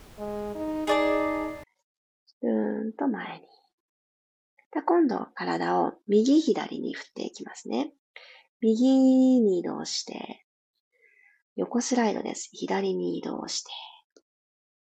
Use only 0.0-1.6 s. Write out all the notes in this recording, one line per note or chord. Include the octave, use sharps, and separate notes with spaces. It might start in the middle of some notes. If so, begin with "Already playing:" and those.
G#3
D#4
D#4 G#4 D5 A5